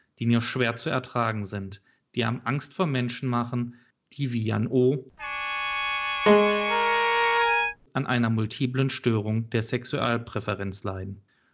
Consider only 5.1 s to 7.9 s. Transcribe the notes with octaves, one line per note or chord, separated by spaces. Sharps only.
D4 G#5 C#6
G#3
A#4
G#5